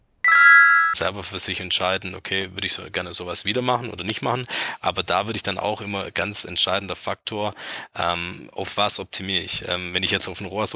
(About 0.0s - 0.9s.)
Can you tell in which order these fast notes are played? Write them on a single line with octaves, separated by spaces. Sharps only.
B6 E6 G#6 F6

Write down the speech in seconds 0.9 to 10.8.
selber für sich entscheiden, okay, würde ich so gerne sowas wieder machen oder nicht machen. Aber da würde ich dann auch immer ganz entscheidender Faktor, ähm, auf was optimiere ich. Ähm, wenn ich jetzt auf ein ROAS